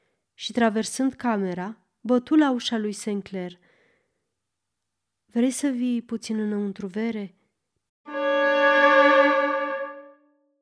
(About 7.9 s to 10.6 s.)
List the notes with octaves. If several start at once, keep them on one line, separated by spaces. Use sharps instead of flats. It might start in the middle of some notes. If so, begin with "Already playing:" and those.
D4 C#5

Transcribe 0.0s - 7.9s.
și traversând camera, bătu la ușa lui Sinclair. Vrei să vii puțin înăuntru, vere?